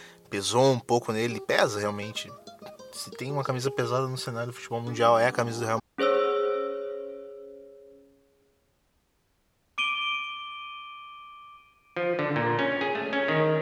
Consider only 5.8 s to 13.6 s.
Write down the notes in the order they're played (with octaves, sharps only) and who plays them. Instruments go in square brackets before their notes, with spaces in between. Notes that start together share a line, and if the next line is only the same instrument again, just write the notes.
[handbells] C#4 G#4 C5 C#5 E6
[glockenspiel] D6 D7 D#7 G7
[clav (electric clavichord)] F3
D3
A#2
C#4
G#4
A3
C#4
D#3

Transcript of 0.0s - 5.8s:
pesou um pouco nele, pesa realmente. Se tem uma camisa pesada no cenário do futebol mundial é a camisa do Real